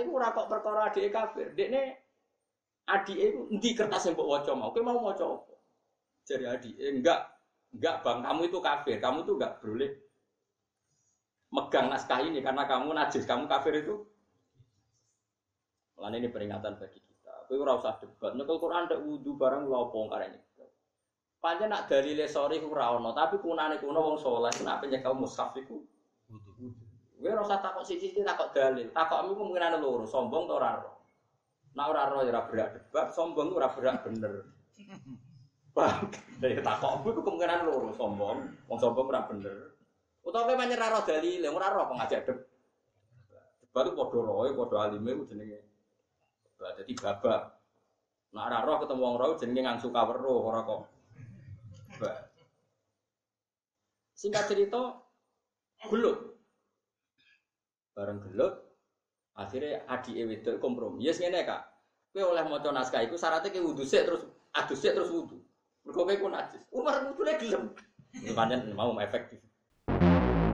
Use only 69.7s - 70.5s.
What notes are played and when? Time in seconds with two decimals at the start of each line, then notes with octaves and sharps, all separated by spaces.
69.88 F#1
70.00 F2
70.20 B1
70.35 A1